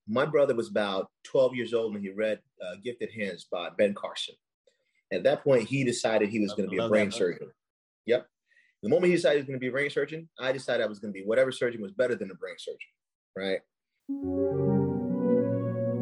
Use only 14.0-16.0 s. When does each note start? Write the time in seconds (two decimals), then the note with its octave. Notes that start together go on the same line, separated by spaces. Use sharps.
14.09 C#4
14.22 F#2 F#4
14.37 C#4 G4
14.51 C#3 A#4
14.66 G3
14.80 B2
14.94 C#4
15.09 F#3 B4
15.23 A#3
15.37 A#2 C#5
15.52 A#2
15.67 F#3
15.80 B3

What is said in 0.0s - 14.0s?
My brother was about 12 years old when he read uh, Gifted Hands by Ben Carson. At that point, he decided he was going to be a brain surgeon. Yep. The moment he decided he was going to be a brain surgeon, I decided I was going to be whatever surgeon was better than a brain surgeon, right?